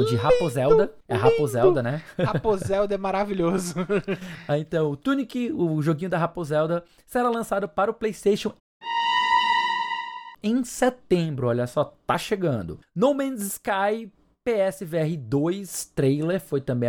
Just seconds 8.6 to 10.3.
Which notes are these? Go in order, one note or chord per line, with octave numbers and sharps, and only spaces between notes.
A#5 B5